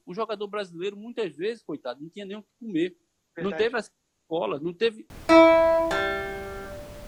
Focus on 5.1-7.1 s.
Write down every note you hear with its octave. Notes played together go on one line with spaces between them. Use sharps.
E4
G3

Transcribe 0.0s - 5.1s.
O jogador brasileiro, muitas vezes, coitado, não tinha nem o que comer. Verdade. Não teve essa escola, não teve.